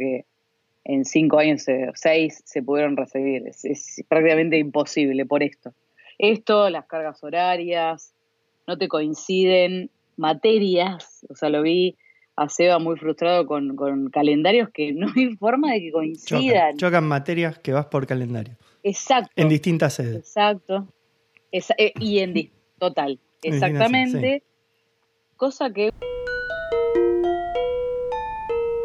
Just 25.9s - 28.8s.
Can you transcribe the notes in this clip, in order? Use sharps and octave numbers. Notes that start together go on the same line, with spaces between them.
B4
F#6
E5
A#4
F4
F5
B4
A5
A#4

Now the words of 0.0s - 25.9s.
que en cinco años o seis se pudieron recibir. Es, es prácticamente imposible por esto. Esto, las cargas horarias, no te coinciden, materias, o sea, lo vi a Seba muy frustrado con, calendarios que no hay forma de que coincidan. Chocan, materias que vas por calendario. Exacto. En distintas sedes. Exacto. Eh, y en total. Exactamente. Cosa que